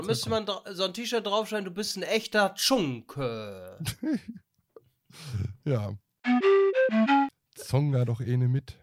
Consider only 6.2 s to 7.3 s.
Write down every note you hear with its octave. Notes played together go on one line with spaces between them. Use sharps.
B3
G4
C5
A3
C#4